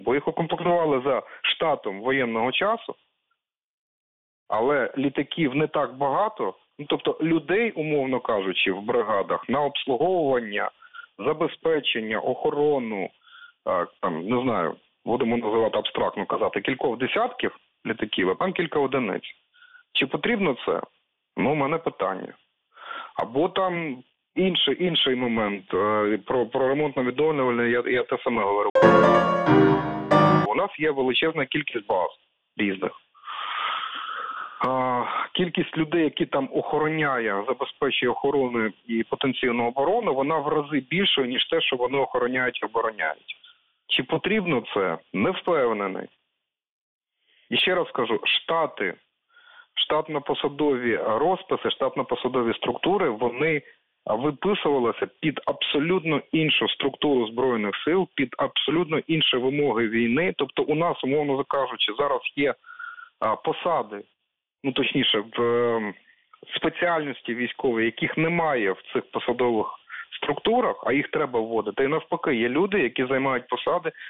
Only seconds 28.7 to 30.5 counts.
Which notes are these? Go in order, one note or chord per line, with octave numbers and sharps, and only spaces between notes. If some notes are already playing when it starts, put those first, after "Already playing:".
C5
C#2 C#3 F3 A3 C#5
D5
C#5
C#2 C3 D#3
G#1 G#2 D#3 F#3 D5